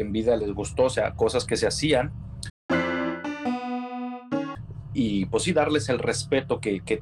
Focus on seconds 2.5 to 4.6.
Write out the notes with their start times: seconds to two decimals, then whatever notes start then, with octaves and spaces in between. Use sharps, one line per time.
2.70 F2 E3 C5 D5 F#6 B6
3.24 D4
3.45 B3
4.32 D#3 C#4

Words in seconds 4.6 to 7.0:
y pues sí darles el respeto que,